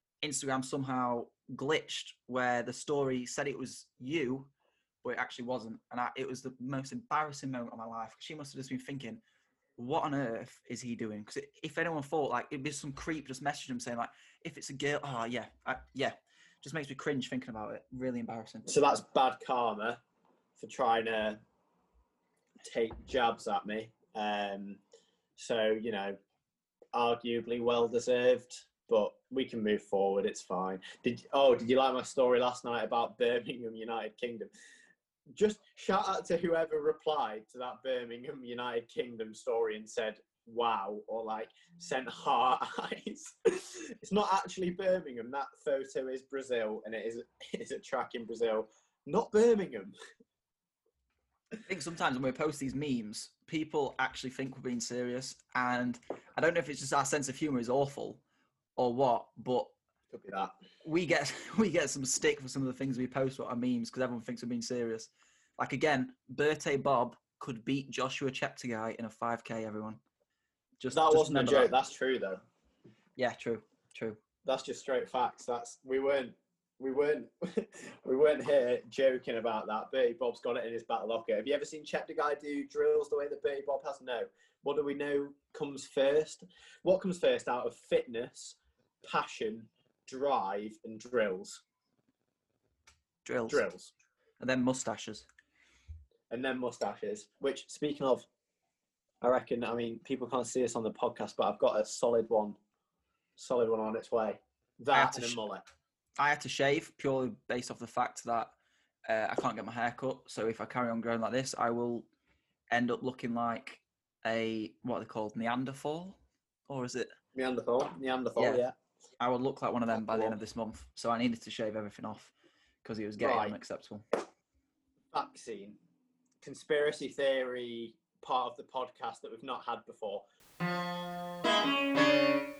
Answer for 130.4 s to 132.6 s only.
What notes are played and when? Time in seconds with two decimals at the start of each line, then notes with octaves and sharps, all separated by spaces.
130.60 F3
131.44 G#3 A#3 E4
131.64 C#4
131.95 C#3 D4 C#5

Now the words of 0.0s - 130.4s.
Instagram somehow glitched where the story said it was you, but it actually wasn't. And I, it was the most embarrassing moment of my life. She must have just been thinking, what on earth is he doing? Because if anyone thought like it'd be some creep just message him saying like, if it's a girl, oh yeah, I, yeah, just makes me cringe thinking about it. Really embarrassing. So that's bad karma for trying to take jabs at me. Um, so you know, arguably well deserved, but we can move forward. It's fine. Did oh, did you like my story last night about Birmingham United Kingdom? Just shout out to whoever replied to that Birmingham United Kingdom story and said wow or like sent heart eyes. it's not actually Birmingham. That photo is Brazil and it is it is a track in Brazil, not Birmingham. I think sometimes when we post these memes, people actually think we're being serious, and I don't know if it's just our sense of humor is awful or what, but Could be that. we get we get some stick for some of the things we post what are memes because everyone thinks we're being serious. Like again, Bertie Bob could beat Joshua Cheptegei in a 5k. Everyone, just That just wasn't a joke. that. That's true though. Yeah, true, true. That's just straight facts. That's we weren't we weren't we weren't here joking about that. Bertie Bob's got it in his back locker. Have you ever seen Cheptegei do drills the way that Bertie Bob has? No. What do we know comes first? What comes first out of fitness, passion, drive, and drills? Drills, Drills. and then mustaches. and then mustaches. Which, speaking of, I reckon. I mean, people can't see us on the podcast, but I've got a solid one, solid one on its way. That and a sh- mullet. I had to shave purely based off the fact that uh, I can't get my hair cut. So if I carry on growing like this, I will end up looking like a what are they called Neanderthal, or is it? Neanderthal, Neanderthal. Yeah. Yeah. I would look like one of them by the end of this month. So I needed to shave everything off because it was getting Right. unacceptable. Vaccine, conspiracy theory part of the podcast that we've not had before.